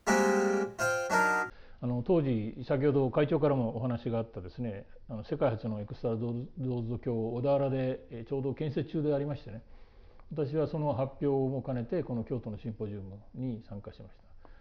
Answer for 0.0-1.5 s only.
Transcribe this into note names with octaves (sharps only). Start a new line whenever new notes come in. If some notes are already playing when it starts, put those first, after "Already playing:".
G3 G#3 A#3 C4 F#4 G4
F4 C5 F5 G5
F#3 D4 D#4 A#4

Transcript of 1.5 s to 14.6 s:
あの当時先ほど会長からもお話があったですねあの世界初のエクストラドーズ橋を小田原でちょうど建設中でありましてね私はその発表も兼ねてこの京都のシンポジウムに参加しました。